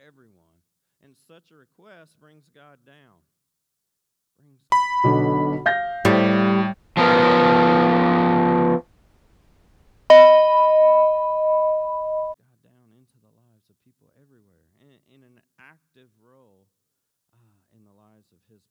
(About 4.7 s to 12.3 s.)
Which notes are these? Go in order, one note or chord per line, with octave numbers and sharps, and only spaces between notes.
B5
B1 B2 D3
F5 G6 A#6
A2 G3
F3 B3 A#4
D#5 B5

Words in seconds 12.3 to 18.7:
God down into the lives of people everywhere in, in an active role ah, in the lives of his